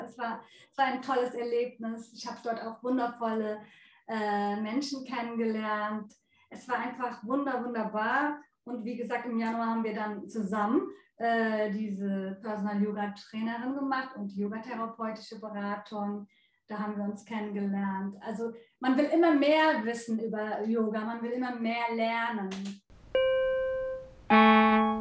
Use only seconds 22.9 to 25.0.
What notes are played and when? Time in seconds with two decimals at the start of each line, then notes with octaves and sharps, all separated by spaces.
23.15 C5
24.30 A3 G#5 C#6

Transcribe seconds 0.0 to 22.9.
Es war, es war ein tolles Erlebnis. Ich habe dort auch wundervolle äh, Menschen kennengelernt. Es war einfach wunder, wunderbar. Und wie gesagt, im Januar haben wir dann zusammen äh, diese Personal Yoga Trainerin gemacht und Yoga-therapeutische Beratung. Da haben wir uns kennengelernt. Also man will immer mehr wissen über Yoga, man will immer mehr lernen.